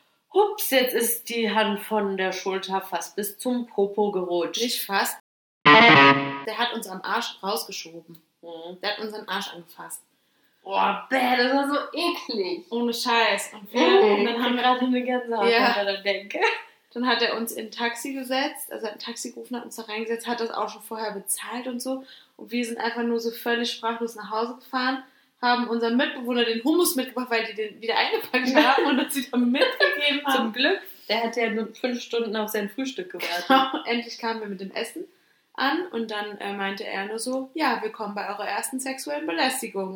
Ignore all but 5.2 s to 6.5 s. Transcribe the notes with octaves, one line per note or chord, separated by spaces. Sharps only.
D3
A3
A#3
D#3
C#3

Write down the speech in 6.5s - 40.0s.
Der hat uns am Arsch rausgeschoben. Mhm. Der hat unseren Arsch angefasst. Boah, bäh, das war so eklig. Ohne Scheiß. Und, wir, Mhm. und dann haben wir gerade eine Gänsehaut, Ja. wenn ich daran denke. Dann hat er uns in ein Taxi gesetzt, also ein Taxi gerufen, hat uns da reingesetzt, hat das auch schon vorher bezahlt und so. Und wir sind einfach nur so völlig sprachlos nach Hause gefahren, haben unserem Mitbewohner den Hummus mitgebracht, weil die den wieder eingepackt haben und uns wieder mitgegeben Zum haben. Glück, der hat ja nur fünf Stunden auf sein Frühstück gewartet. Endlich kamen wir mit dem Essen an und dann äh, meinte er nur so, ja, willkommen bei eurer ersten sexuellen Belästigung.